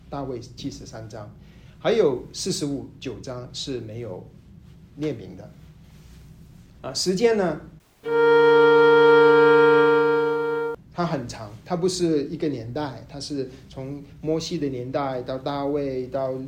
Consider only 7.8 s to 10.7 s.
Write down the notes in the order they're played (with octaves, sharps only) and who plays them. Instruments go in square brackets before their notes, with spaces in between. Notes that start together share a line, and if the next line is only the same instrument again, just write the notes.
[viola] D3 A#4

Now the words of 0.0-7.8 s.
大卫七十三章，还有四十五九章是没有列名的。啊，时间呢，